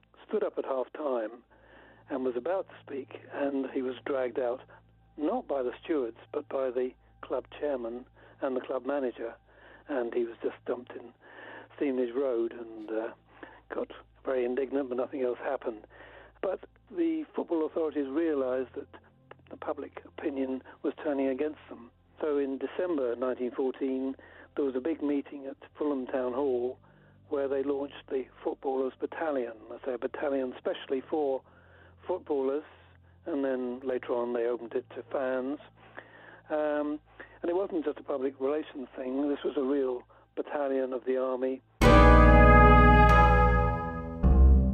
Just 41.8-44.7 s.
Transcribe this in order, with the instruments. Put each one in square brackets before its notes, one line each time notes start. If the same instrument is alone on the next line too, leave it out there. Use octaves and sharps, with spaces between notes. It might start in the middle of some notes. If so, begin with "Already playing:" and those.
[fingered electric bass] A#1 [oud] D#3 B3 D5 [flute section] G#4
[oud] E2
[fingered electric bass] C2